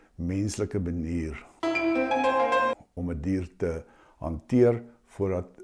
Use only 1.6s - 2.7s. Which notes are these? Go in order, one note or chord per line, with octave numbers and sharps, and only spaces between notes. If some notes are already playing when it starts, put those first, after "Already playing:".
E4
D7
C4
G#5
C5
A#3
C5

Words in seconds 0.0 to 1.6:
menslike manier